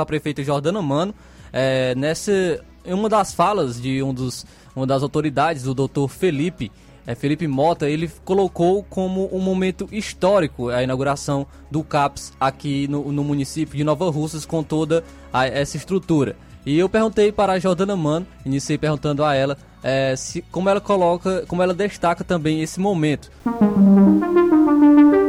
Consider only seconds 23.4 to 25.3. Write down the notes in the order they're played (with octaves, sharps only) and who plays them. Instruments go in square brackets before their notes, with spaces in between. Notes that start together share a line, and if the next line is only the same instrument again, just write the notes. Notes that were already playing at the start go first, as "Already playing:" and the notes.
[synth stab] A#3
G#3
G3
G3
G3
D#4
F4
F4
D#4
D4
D4
D4
G4